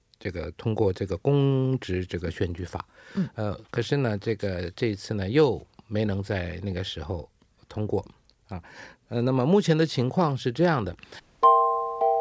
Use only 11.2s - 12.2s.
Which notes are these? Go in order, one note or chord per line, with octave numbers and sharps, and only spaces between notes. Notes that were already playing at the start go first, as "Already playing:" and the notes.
A#4 E5 G5 C6
A#4 E5 G5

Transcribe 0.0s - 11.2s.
这个通过这个公职这个选举法，嗯，呃，可是呢，这个这一次呢又没能在那个时候通过啊，呃，那么目前的情况是这样的，